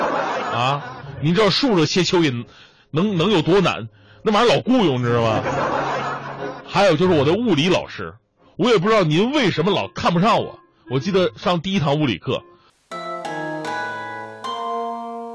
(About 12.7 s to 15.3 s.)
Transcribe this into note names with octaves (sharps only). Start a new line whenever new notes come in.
F3 E5
D#3 G#5
A2 B4 G#5
A#3 C6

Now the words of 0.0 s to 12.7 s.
啊，您知道竖着切蚯蚓能能有多难？那玩意儿老雇佣，你知道吗？还有就是我的物理老师，我也不知道您为什么老看不上我。我记得上第一堂物理课，